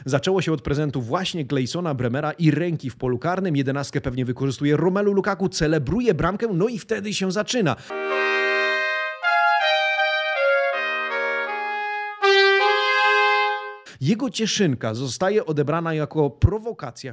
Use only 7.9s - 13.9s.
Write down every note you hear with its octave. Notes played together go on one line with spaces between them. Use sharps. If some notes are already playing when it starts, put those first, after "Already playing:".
Already playing: A#3 D#4 G4
C5 D#5
F5 G#5
D#5 G5
D#5 G5
C#5 F5
A#3 D#4 G4 C5 D#5
A#4 C#5
G#4
G4
G#4 C5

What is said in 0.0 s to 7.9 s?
Zaczęło się od prezentu właśnie Gleisona, Bremera i ręki w polu karnym. Jedenastkę pewnie wykorzystuje Romelu Lukaku, celebruje bramkę, no i wtedy się zaczyna.